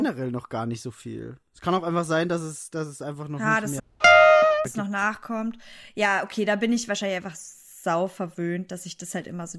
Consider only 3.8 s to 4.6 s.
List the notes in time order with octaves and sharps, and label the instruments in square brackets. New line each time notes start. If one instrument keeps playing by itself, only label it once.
[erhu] D#5 [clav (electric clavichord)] F5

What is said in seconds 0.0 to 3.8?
generell noch gar nicht so viel. Es kann auch einfach sein, dass es, dass es einfach noch Ja, nicht dass mehr